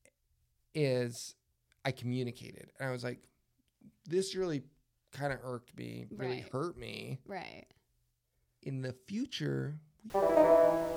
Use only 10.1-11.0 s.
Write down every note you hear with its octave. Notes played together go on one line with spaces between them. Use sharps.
G3
E3
E4
D#4
E3